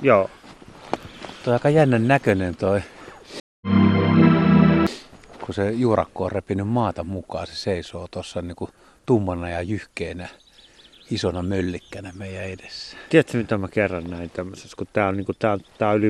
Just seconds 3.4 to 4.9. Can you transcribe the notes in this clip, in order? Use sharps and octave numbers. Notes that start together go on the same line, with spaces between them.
G2 E3 G3 A#3 C6
E2 E3 G3 A#3 E4 E6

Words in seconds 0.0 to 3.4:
Joo. Tuo on aika jännän näköinen toi,